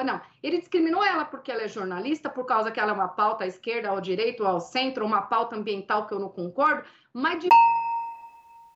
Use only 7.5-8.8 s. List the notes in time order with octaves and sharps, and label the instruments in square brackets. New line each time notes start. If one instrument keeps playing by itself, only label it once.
[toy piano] A#5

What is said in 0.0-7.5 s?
Não, ele discriminou ela porque ela é jornalista, por causa que ela é uma pauta à esquerda, ao direito, ao centro, uma pauta ambiental que eu não concordo, mas de